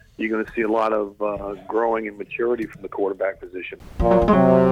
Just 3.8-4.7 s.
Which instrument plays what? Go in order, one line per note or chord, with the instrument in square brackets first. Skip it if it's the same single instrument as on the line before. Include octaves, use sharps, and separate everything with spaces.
[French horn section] A#2 [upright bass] F3
[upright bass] F#3
F3
G#3
[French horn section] C3 [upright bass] F#3